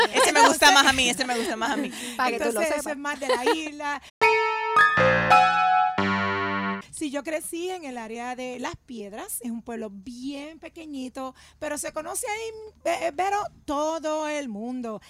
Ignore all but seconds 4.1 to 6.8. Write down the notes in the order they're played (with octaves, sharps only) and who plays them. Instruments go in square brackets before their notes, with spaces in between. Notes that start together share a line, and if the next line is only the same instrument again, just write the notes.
[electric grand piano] A4 A#5 C#7 D#7
D#6 G#6 A6
A#1 C5
F#5 G#5 E6 D#7
G2